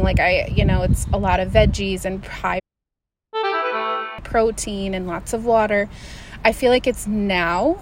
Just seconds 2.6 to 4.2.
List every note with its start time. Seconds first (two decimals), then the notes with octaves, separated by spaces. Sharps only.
3.34 A4
3.44 G4
3.53 E4
3.63 B4
3.73 A3